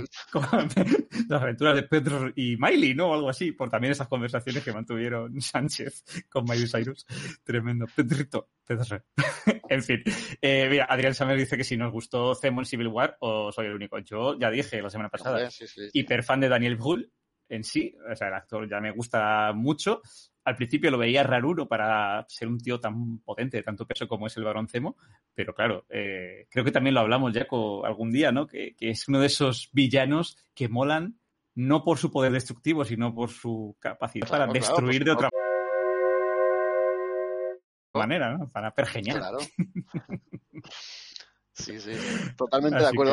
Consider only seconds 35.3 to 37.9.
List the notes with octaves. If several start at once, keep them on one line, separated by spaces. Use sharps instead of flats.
F#4 C5 D#5